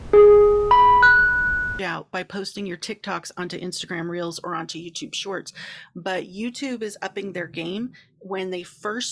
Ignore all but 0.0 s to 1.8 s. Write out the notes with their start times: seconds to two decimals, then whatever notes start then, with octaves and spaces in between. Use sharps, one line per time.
0.13 G#4
0.71 B5
1.03 F#6